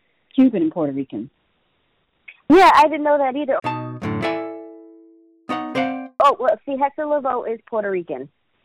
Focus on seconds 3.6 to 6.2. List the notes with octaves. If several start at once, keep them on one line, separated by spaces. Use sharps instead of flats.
B2 D#4 A5
F#2 A2 D3
E4 A4 D5 E5 G#5
B3 D#4 C#5 F#5
C4 C5 D5 F5 F#5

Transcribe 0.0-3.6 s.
Cuban and Puerto Rican. Yeah, I didn't know that either.